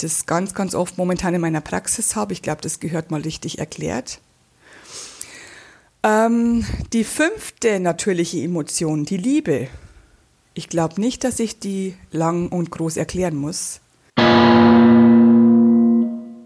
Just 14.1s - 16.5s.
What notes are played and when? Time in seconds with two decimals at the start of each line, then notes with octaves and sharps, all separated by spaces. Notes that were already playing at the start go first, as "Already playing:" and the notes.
14.18 A#3 F4 B4 D#5 G#5